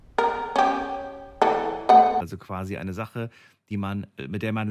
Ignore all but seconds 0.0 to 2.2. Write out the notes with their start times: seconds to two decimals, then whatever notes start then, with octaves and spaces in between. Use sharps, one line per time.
0.18 A#4
0.56 C#4 G4
1.42 E3 A4
1.89 A3 F#5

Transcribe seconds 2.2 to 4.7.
also quasi eine Sache, die man, äh, mit der man